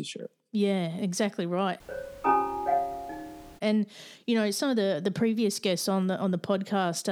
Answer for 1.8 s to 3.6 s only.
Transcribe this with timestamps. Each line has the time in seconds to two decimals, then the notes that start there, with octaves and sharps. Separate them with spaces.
1.89 C5 C#5
2.24 C#4 F4 G4 G#5 A#5 D#6
2.66 C#5 F5 F#5
3.09 D#4